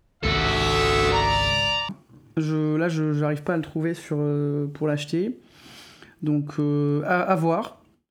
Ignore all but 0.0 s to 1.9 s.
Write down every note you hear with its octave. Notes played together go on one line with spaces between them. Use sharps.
G#1 C#2 C3 F#4 A4 E5
D5 A#5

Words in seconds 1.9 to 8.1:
hein. Je, là, je j'arrive pas à le trouver sur, euh, pour l'acheter. Donc, euh, à, à voir.